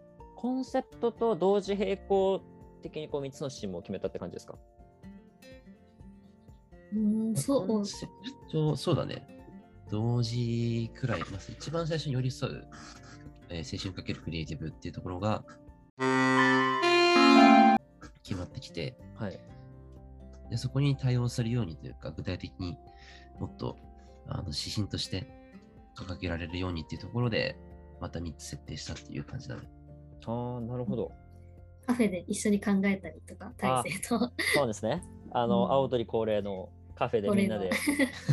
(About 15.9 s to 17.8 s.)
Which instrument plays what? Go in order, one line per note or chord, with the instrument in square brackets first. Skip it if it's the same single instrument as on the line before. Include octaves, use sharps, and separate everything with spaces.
[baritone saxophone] C3
[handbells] B5 C6 A6
[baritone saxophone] F4
[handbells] A#3 C#4 E6
A3 F5 G5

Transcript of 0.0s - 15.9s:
コンセプトと同時並行 的にこう3つの指針も決めたって感じですか？うーんそう。コンセプトそうだね。同時くらい、まあ、一番最初に寄り添う、えー青春かけるクリエイティブっていうところが